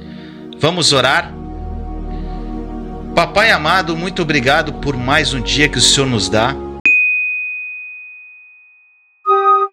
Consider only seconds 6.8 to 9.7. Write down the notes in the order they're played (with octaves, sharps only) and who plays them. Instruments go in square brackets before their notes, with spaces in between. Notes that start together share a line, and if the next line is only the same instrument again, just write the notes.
[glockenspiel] D#7
[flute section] G4 D#6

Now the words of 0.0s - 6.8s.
Vamos orar? Papai amado, muito obrigado por mais um dia que o Senhor nos dá,